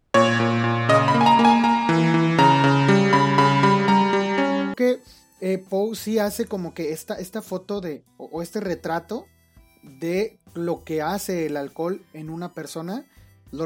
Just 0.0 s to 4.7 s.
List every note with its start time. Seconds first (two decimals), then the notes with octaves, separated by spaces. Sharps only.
0.14 A#2 C#5
0.40 A#2
0.64 A#2
0.89 C#3 D#5
1.08 B5
1.14 A#3
1.21 G#5
1.26 A#5
1.39 A#3
1.45 G#5
1.64 A#3 A#5
1.89 E3
2.14 E3
2.38 C#3 A#5
2.64 C#3
2.88 G3
3.13 C#3 B5
3.38 C#3 B5
3.63 G3 B5
3.88 G3 A#5
4.13 G3
4.38 C#4